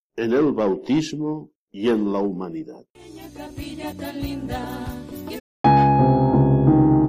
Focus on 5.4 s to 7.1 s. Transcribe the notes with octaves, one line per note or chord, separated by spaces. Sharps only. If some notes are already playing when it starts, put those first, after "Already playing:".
C#2 G#5
C3
C#2
D#3